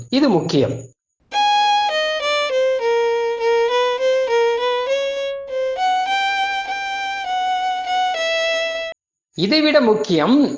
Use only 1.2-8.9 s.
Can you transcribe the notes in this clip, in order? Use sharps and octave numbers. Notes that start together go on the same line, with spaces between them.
G#5
D#5
D5
C5
A#4
A#4
B4
C5
A#4
B4
C#5
C5
F#5
G5
G5
F#5
F#5
E5